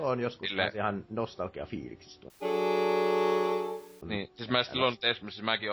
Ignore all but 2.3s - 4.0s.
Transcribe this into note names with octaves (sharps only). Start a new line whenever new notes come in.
F#3 D4 G#4 A4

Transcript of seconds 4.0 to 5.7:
Niin, siis mä silloin, siis mäkin